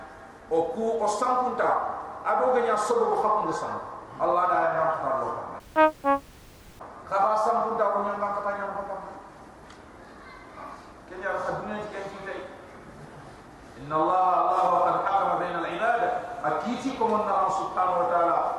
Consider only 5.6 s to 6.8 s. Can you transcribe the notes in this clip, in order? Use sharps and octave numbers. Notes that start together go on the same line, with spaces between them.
D#4
C#4